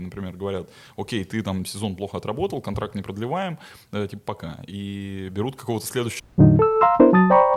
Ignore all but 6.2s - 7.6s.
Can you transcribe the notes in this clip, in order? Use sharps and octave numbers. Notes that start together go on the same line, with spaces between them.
E2 A2 D3 F#3 D#4
A4 E6
F5 A#5 C6 E6
B3 D4 E4 A#4 C5
F#3 A5 D#6 A6
C5 D5 G5 A#5 B5 C#6